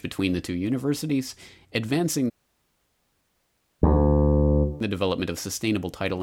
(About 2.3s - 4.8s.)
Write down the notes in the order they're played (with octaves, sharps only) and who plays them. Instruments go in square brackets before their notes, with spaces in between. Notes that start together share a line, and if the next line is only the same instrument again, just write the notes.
[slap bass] D2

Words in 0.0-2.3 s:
between the two universities, advancing